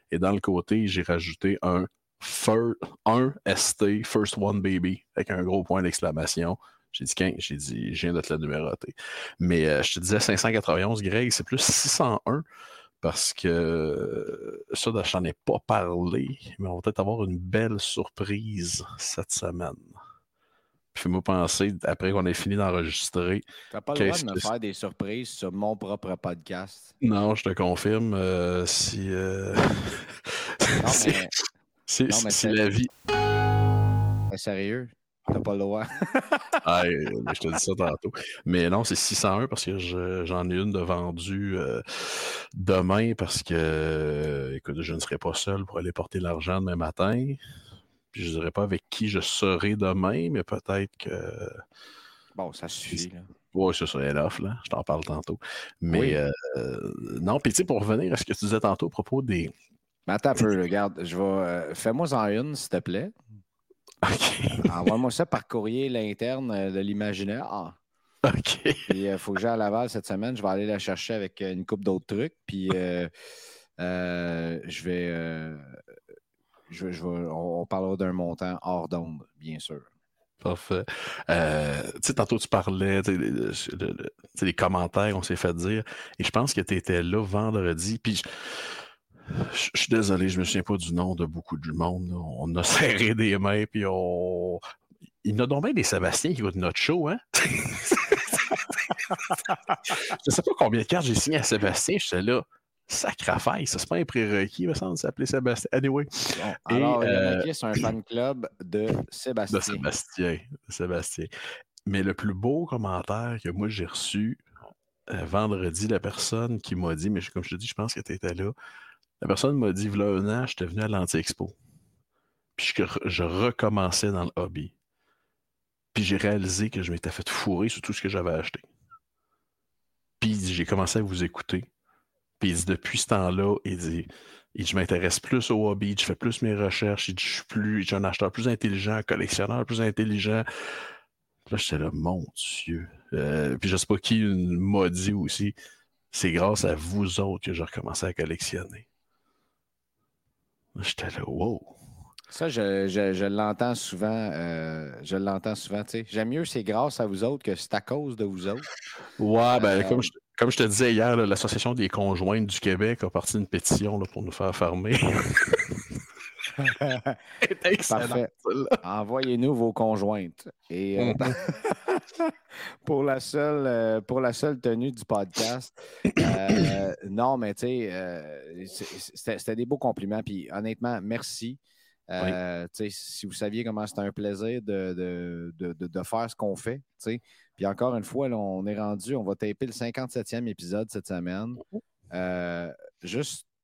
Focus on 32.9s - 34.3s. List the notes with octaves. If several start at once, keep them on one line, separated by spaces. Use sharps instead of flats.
G#1 G#4 F#5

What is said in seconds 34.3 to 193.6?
sérieux. T'as pas le droit. ah, je te dis ça tantôt. Mais non, c'est 601 parce que j'en ai une de vendue euh, demain parce que, écoute, je ne serai pas seul pour aller porter l'argent demain matin. Puis je ne dirais pas avec qui je serai demain, mais peut-être que. Bon, ça suffit. Là. Oui, c'est ça, elle offre, là. Je t'en parle tantôt. Mais euh, non, puis tu sais, pour revenir à ce que tu disais tantôt à propos des. Mais attends un peu, regarde, je vais. Euh, fais-moi en une, s'il te plaît. Envoie-moi ça par courrier l'interne euh, de l'imaginaire. Ah. OK. Puis il faut que j'aille à Laval cette semaine. Je vais aller la chercher avec une coupe d'autres trucs. Puis je vais. Je, vais on, on parlera d'un montant hors d'onde, bien sûr. Parfait. Euh, tu tantôt tu parlais, les commentaires, on s'est fait dire, et je pense que tu étais là vendredi, puis je, suis désolé, je me souviens pas du nom de beaucoup de monde. On a serré des mains, puis on... Il y en a donc bien des Sébastien qui de notre show, hein? je sais pas combien de cartes j'ai signé à Sébastien, j'étais là. Sacrafaille, ça, c'est pas un prérequis, me semble, s'appeler Sébastien. Anyway. alors, euh, c'est un fan club de Sébastien. De Sébastien. Sébastien. Mais le plus beau commentaire que moi j'ai reçu euh, vendredi, la personne qui m'a dit, mais comme je te dis, je pense que tu étais là. La personne m'a dit, voilà un an, j'étais venu à l'Anti-Expo. Puis je, recommençais dans le hobby. Puis j'ai réalisé que je m'étais fait fourrer sur tout ce que j'avais acheté. Puis j'ai commencé à vous écouter. Puis depuis ce temps-là, il dit, je m'intéresse plus au hobby, je fais plus mes recherches, je suis plus, je un acheteur plus intelligent, un collectionneur plus intelligent. Là, j'étais là, mon Dieu. Euh, puis je sais pas qui m'a dit aussi, c'est grâce à vous autres que j'ai recommencé à collectionner. J'étais là, wow. Ça, je, l'entends souvent. Euh, je l'entends souvent. J'aime mieux c'est grâce à vous autres que c'est à cause de vous autres. Ouais, ben, euh, comme je, comme je te disais hier, l'Association des conjointes du Québec a parti d'une pétition pour nous faire fermer. Parfait. Envoyez-nous vos conjointes. Et euh, mm. pour, la seule, euh, pour la seule tenue du podcast, euh, non, mais tu sais, c'était des beaux compliments. Puis honnêtement, merci. Si vous saviez comment c'était un plaisir de, de, faire ce qu'on fait, puis encore une fois, on est rendu, on va taper le 57e épisode cette semaine. Euh, juste